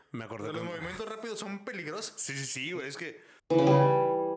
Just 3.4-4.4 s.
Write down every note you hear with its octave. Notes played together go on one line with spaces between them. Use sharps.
E3
C#3
G3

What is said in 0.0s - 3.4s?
Me acordé O sea, los movimientos rápidos son peligrosos. Sí, sí, sí, güey. Es que